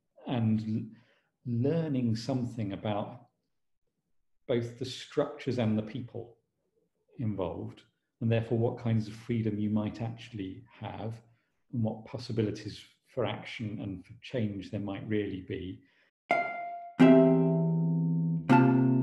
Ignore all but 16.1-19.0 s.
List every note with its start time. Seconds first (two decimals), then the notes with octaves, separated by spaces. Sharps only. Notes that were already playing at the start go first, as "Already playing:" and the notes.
16.31 F5
17.00 E2 C4 G4 E5
18.49 C3 A#3 F4 A5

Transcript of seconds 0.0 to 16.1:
And learning something about both the structures and the people involved, and therefore what kinds of freedom you might actually have, and what possibilities for action and for change there might really be.